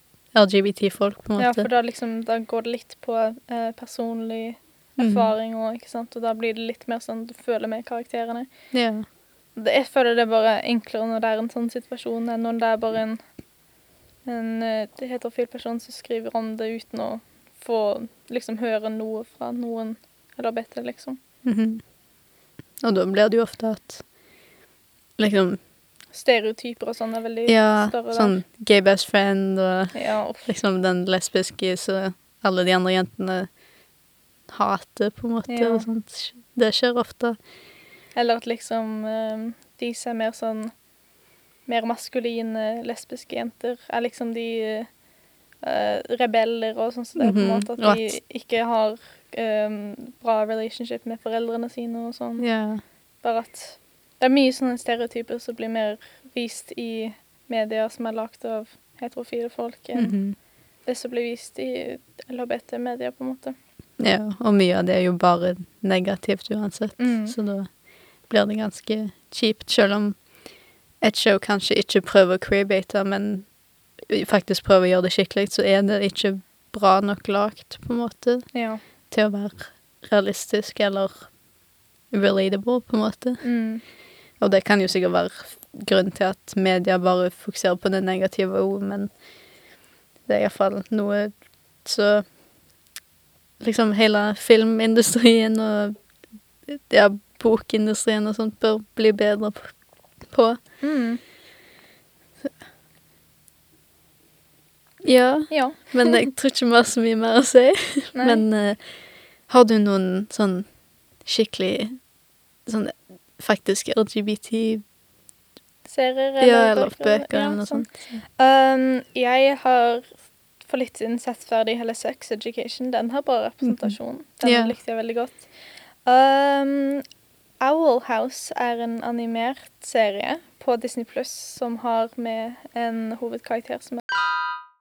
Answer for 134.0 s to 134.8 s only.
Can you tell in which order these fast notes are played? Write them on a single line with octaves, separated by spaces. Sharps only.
G6 B5 F6 D#6